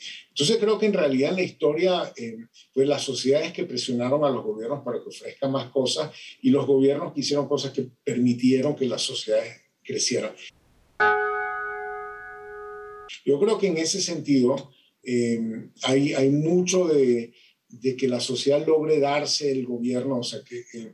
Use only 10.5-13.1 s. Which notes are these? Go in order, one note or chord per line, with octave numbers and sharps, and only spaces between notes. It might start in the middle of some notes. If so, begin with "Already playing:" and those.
G#4 F#5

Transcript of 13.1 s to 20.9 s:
Yo creo que en ese sentido eh, hay, hay mucho de de que la sociedad logre darse el gobierno, o sea, que,